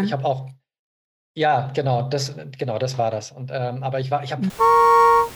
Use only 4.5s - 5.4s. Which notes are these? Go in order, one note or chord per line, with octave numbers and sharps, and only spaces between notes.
A#4 C#6